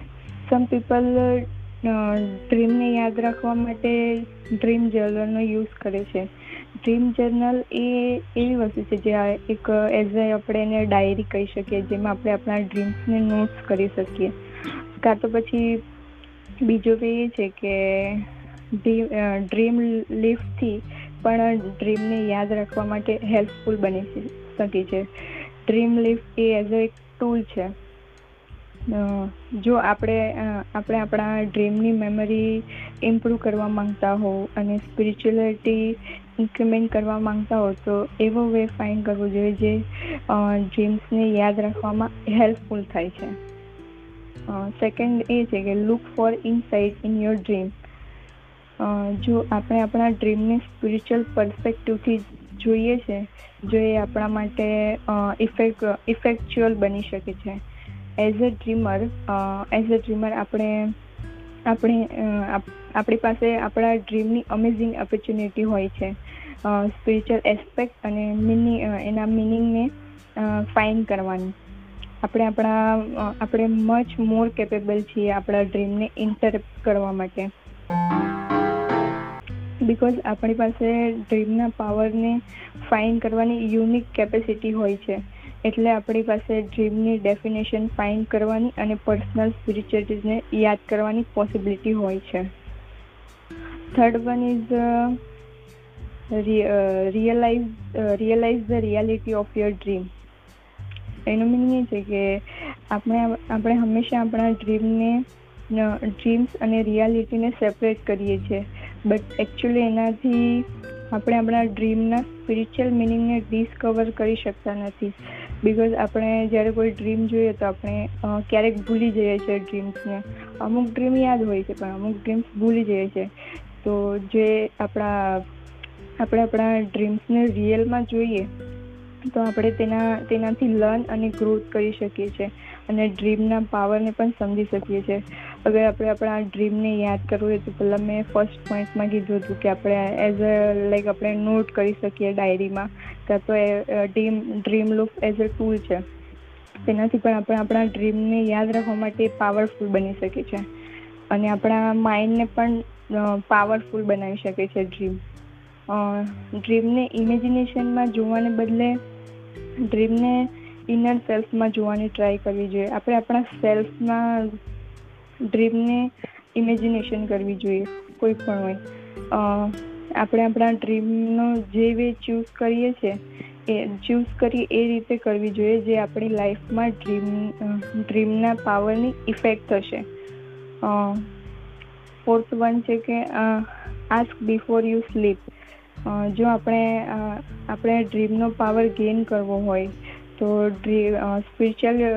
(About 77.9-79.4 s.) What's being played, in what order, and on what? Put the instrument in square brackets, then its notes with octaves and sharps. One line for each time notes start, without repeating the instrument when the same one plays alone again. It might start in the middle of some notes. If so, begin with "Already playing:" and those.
Already playing: [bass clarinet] F3
[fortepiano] G2 E3 G3
[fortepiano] G2 E3 G3 [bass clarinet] C#3
[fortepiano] C3 E3 A3 C4